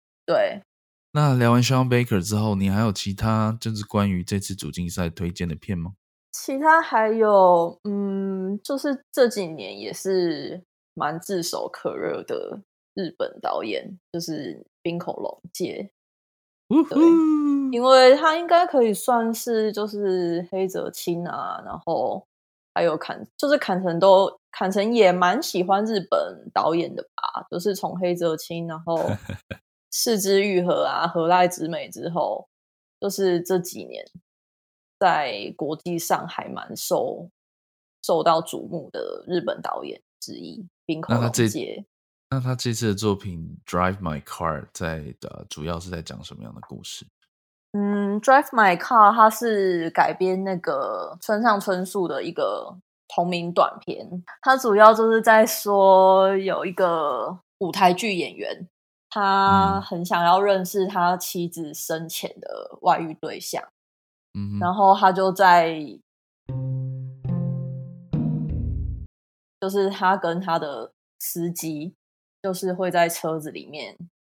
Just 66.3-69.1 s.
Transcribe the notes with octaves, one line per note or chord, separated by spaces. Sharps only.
C3
C3 F3
D#3 G#3 A#3 B3
A1 D#2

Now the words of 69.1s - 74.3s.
就是他跟他的司机，就是会在车子里面。